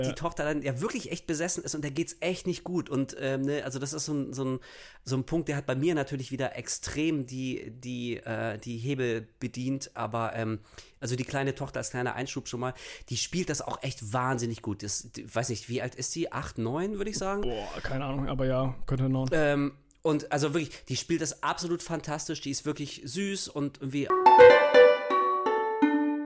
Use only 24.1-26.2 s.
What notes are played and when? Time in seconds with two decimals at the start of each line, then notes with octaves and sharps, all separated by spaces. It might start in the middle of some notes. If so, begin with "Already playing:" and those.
Already playing: F#4
24.26 A5
24.38 B4 C5
24.50 D5
24.74 B4 D5
25.10 F#4
25.46 A4
25.82 D4